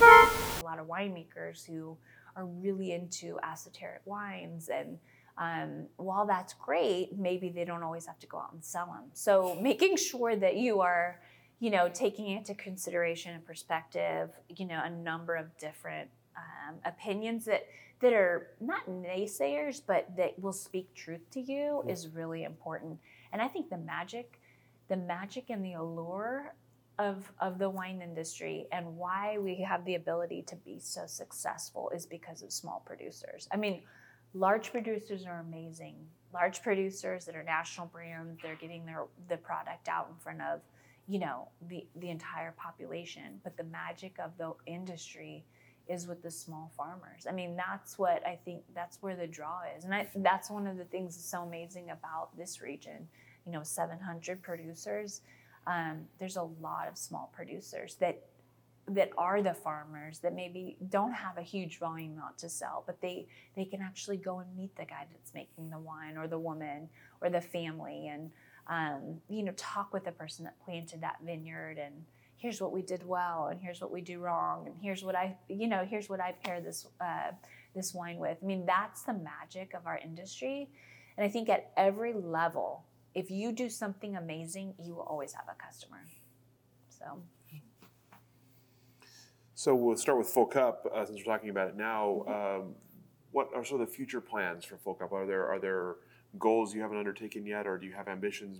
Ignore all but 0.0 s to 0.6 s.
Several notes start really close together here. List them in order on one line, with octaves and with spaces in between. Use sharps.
A#4 A4 C6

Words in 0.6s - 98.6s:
lot of winemakers who are really into esoteric wines and um, while that's great, maybe they don't always have to go out and sell them. So making sure that you are you know, taking into consideration and perspective, you know, a number of different um, opinions that that are not naysayers, but that will speak truth to you is really important. And I think the magic, the magic and the allure of of the wine industry and why we have the ability to be so successful is because of small producers. I mean, large producers are amazing. Large producers that are national brands, they're getting their the product out in front of you know the the entire population but the magic of the industry is with the small farmers. I mean, that's what I think that's where the draw is. And I, that's one of the things that's so amazing about this region. You know, 700 producers. Um, there's a lot of small producers that that are the farmers that maybe don't have a huge volume amount to sell, but they they can actually go and meet the guy that's making the wine or the woman or the family and um, you know talk with the person that planted that vineyard and here's what we did well and here's what we do wrong and here's what I you know here's what I pair this uh, this wine with. I mean that's the magic of our industry, and I think at every level, if you do something amazing, you will always have a customer. So. So we'll start with Full Cup uh, since we're talking about it now. Um, what are sort of the future plans for Full Cup? Are there are there goals you haven't undertaken yet, or do you have ambitions